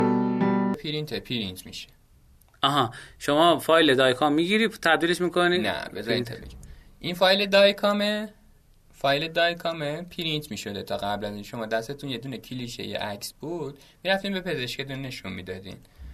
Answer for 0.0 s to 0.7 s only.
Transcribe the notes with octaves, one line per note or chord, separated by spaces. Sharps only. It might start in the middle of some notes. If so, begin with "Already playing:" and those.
Already playing: B2 G3 A4
B2 G3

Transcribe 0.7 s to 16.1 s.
پرینت پرینت میشه. آها. شما فایل DICOM می‌گیری تبدیلش می‌کنی؟ نه بذارید این فایل DICOM ه فایل DICOM ه پرینت می‌شده تا قبل از این شما دستتون یه دونه کلیشه یه عکس بود می‌رفتین به پزشکتون نشون می‌دادین.